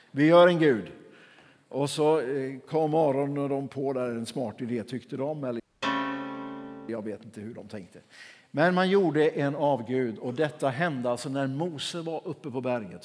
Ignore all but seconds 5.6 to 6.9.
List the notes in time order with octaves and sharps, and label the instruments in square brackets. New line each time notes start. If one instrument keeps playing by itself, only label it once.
[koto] C#3 G3 A3 C4 A4